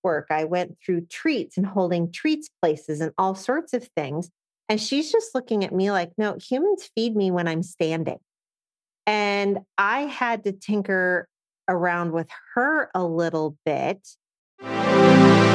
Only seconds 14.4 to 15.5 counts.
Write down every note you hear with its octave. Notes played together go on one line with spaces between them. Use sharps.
A2 E3 G3 C4 G4